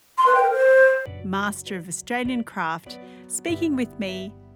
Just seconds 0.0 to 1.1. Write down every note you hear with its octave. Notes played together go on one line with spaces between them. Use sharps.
C6
B4
G5
A#4
C5